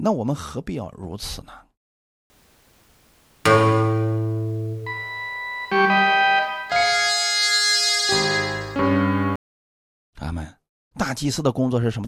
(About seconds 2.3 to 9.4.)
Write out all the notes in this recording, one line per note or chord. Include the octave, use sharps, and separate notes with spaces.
A2
B5
G3 G4 C#6
D#5 G5 B5
G#4 F5 C#7
G#1 G4
G2 C#4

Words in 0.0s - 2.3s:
那我们何必要如此呢？